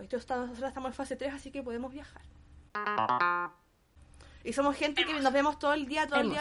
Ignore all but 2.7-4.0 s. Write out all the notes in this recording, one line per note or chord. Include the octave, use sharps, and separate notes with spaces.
G#3
G#3
A2
B2
F3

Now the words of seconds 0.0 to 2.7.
Esto está- nosotros estamos en fase 3, así que podemos viajar.